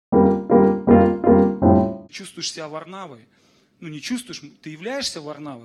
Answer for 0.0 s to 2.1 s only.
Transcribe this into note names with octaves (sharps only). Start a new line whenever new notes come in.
G3 A#3 F4
G3 A#3 F4
G3 A#3 F4
G3 A#3 F4
A2 G3 C4 F4